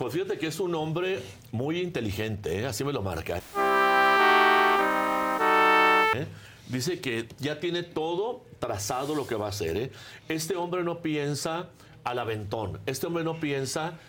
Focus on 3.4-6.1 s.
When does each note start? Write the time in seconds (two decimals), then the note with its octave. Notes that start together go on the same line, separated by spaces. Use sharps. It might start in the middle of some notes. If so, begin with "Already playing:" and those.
3.54 G3 C4 E4 G4
4.15 A3 D#4 F#4
4.77 G3 C4 D#4
5.38 G3 D#4 F#4 A4